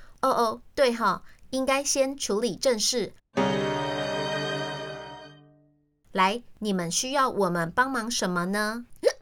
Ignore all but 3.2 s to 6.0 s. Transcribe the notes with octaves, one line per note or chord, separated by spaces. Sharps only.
C2 D3 G3 G#4 C#5 D#5 G6